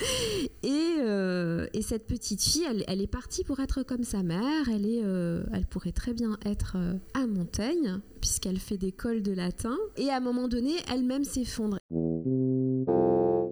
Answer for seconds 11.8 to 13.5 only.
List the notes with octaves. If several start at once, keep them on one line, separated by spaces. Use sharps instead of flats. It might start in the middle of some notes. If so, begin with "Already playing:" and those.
E2
C3
C2 F2